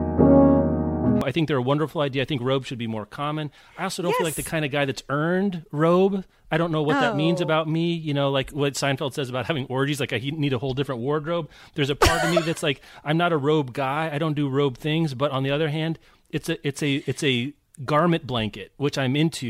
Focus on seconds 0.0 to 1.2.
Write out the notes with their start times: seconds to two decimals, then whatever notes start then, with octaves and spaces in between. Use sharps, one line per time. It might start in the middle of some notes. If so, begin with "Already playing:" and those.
Already playing: E2 D#3 F#3 A#3 D#4
0.18 E2 D#3 F#3 A#3 C#4 D#4
1.04 B2 G#3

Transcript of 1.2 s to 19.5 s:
I think they're a wonderful idea. I think robes should be more common. I also don't feel like the kind of guy that's earned robe. I don't know what that means Oh. about me. You know, like what Seinfeld says about having orgies. Like I need a whole different wardrobe. There's a part of me that's like I'm not a robe guy. I don't do robe things. But on the other hand, it's a it's a it's a garment blanket which I'm into.